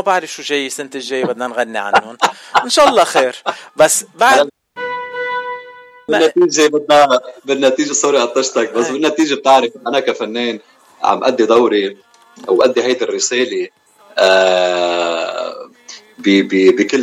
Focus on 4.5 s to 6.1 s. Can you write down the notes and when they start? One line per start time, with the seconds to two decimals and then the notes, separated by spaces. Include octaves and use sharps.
4.77 B4
5.13 B4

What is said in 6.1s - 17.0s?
ما بالنتيجة بدنا بالنتيجة سوري قطشتك بس بالنتيجة بتعرف أنا كفنان عم أدي دوري وادي هيدي الرسالة آه، بكل